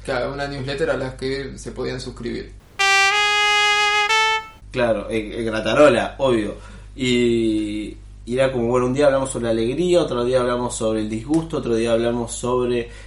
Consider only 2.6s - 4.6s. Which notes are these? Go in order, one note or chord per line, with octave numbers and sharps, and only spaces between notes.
G4
G#4
A4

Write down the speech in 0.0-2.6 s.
Claro, una newsletter a las que se podían suscribir.